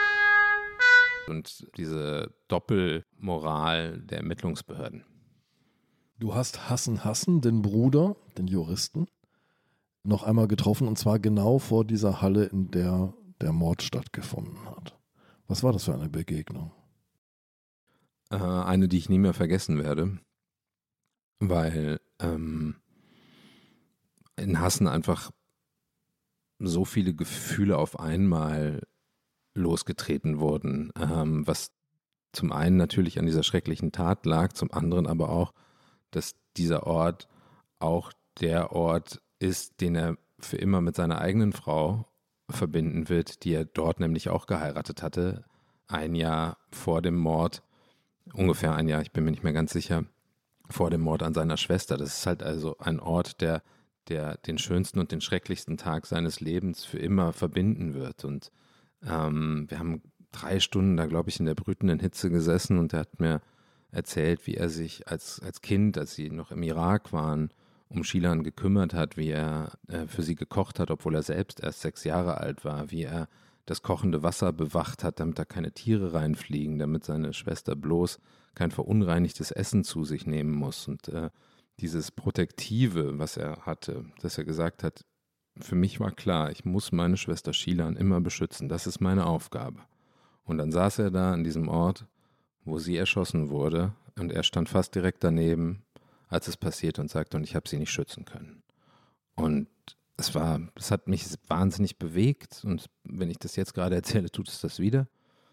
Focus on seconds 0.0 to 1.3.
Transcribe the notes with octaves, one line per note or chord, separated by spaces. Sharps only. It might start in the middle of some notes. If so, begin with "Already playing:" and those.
Already playing: G#4
B4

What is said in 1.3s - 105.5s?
und diese Doppelmoral der Ermittlungsbehörden. Du hast Hassen Hassen, den Bruder, den Juristen, noch einmal getroffen und zwar genau vor dieser Halle, in der der Mord stattgefunden hat. Was war das für eine Begegnung? Äh, eine, die ich nie mehr vergessen werde, weil ähm, in Hassen einfach so viele Gefühle auf einmal losgetreten wurden, ähm, was zum einen natürlich an dieser schrecklichen Tat lag, zum anderen aber auch, dass dieser Ort auch der Ort ist, den er für immer mit seiner eigenen Frau verbinden wird, die er dort nämlich auch geheiratet hatte, ein Jahr vor dem Mord, ungefähr ein Jahr, ich bin mir nicht mehr ganz sicher, vor dem Mord an seiner Schwester. Das ist halt also ein Ort, der, der den schönsten und den schrecklichsten Tag seines Lebens für immer verbinden wird. Und ähm, wir haben drei Stunden da, glaube ich, in der brütenden Hitze gesessen und er hat mir erzählt, wie er sich als, als Kind, als sie noch im Irak waren, um Shilan gekümmert hat, wie er äh, für sie gekocht hat, obwohl er selbst erst sechs Jahre alt war, wie er das kochende Wasser bewacht hat, damit da keine Tiere reinfliegen, damit seine Schwester bloß kein verunreinigtes Essen zu sich nehmen muss. Und äh, dieses Protektive, was er hatte, dass er gesagt hat, für mich war klar, ich muss meine Schwester Shilan immer beschützen, das ist meine Aufgabe. Und dann saß er da an diesem Ort, wo sie erschossen wurde, und er stand fast direkt daneben als es passiert und sagte, und ich habe sie nicht schützen können. Und es war, es hat mich wahnsinnig bewegt und wenn ich das jetzt gerade erzähle, tut es das wieder.